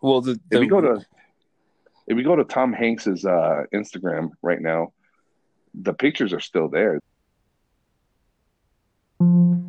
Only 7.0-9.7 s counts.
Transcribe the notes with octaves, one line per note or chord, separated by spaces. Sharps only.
F3